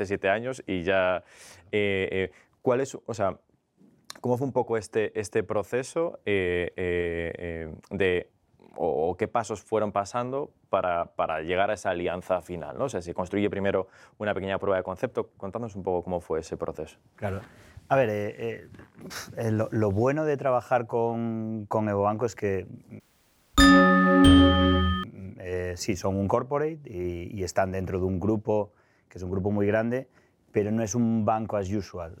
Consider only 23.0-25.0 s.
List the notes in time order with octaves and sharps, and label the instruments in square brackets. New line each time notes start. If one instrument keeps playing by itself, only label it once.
[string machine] F#3 [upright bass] C4 [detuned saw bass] C#4 [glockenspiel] D#6 A6
[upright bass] E2 [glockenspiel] G7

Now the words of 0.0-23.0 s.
siete años y ya... Eh, eh, ¿Cuál es, o sea, cómo fue un poco este, este proceso eh, de o, o, qué pasos fueron pasando para, para, llegar a esa alianza final? ¿no? O sea, se construye primero una pequeña prueba de concepto. Contándonos un poco cómo fue ese proceso. Claro. A ver, eh, eh, lo, lo, bueno de trabajar con, con EvoBanco es que